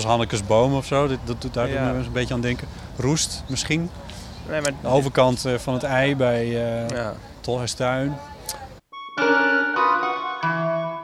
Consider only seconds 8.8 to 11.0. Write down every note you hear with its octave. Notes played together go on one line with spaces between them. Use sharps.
C#6
C#4 D4 A#4 F6 F#6
F4 F#4 B4 D#6
F#5 C#6
E3